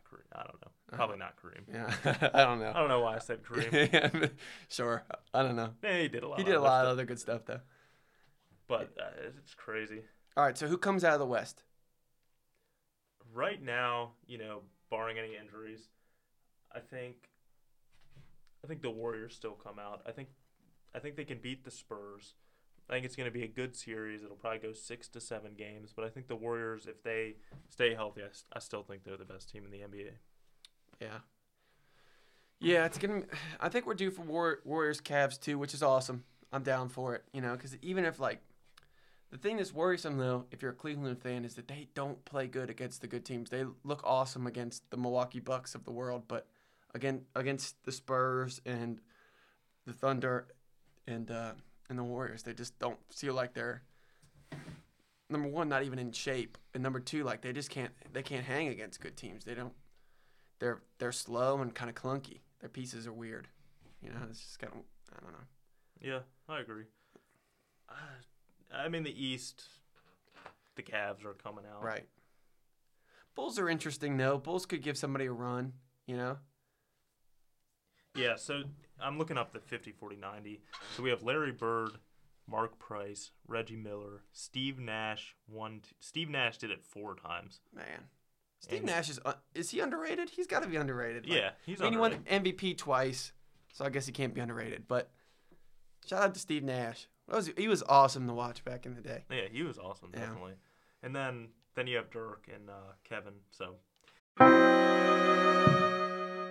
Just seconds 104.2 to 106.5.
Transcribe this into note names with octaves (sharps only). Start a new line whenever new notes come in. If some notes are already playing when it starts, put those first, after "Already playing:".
F#3 C4 E4 D#5 G5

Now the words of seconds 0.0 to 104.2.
Kareem. I don't know. Uh-huh. Probably not Kareem. Yeah. I don't know. I don't know why I said Kareem. sure. I don't know. yeah, he did a lot. He did a of lot of other good stuff though. but uh, it's crazy. All right. So who comes out of the West? Right now, you know, barring any injuries, I think. I think the Warriors still come out. I think, I think they can beat the Spurs. I think it's going to be a good series. It'll probably go six to seven games. But I think the Warriors, if they stay healthy, I still think they're the best team in the NBA. Yeah. Yeah, it's gonna. I think we're due for War, Warriors Cavs too, which is awesome. I'm down for it. You know, because even if like, the thing that's worrisome though, if you're a Cleveland fan, is that they don't play good against the good teams. They look awesome against the Milwaukee Bucks of the world, but again against the Spurs and the Thunder and uh, and the Warriors, they just don't feel like they're number one, not even in shape, and number two, like they just can't they can't hang against good teams. They don't. They're they're slow and kind of clunky. Their pieces are weird. You know, it's just kind of I don't know. Yeah, I agree. Uh, I mean, the East, the Cavs are coming out. Right. Bulls are interesting though. Bulls could give somebody a run. You know. Yeah, so I'm looking up the 50, 40, 90. So we have Larry Bird, Mark Price, Reggie Miller, Steve Nash. One, Steve Nash did it four times. Man. Steve And- Nash is uh, is he underrated? He's got to be underrated. Like, Yeah, he's I mean, he won. MVP twice, so I guess he can't be underrated. But shout out to Steve Nash. That was he was awesome to watch back in the day. Yeah, he was awesome, Yeah. definitely. And then then you have Dirk and uh, Kevin. So